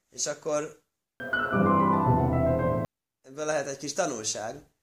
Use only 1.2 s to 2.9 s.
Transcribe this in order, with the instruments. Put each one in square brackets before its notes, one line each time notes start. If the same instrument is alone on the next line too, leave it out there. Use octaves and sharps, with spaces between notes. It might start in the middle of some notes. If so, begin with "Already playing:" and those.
Already playing: [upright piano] G6
F#6
E6
[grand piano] G2 E3 G3 C4 [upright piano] D6
[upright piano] C6
B5
A5
[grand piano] E1 E2 C3
[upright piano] F#5
E5
C5
[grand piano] A2 E3 B3 D4 [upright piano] C5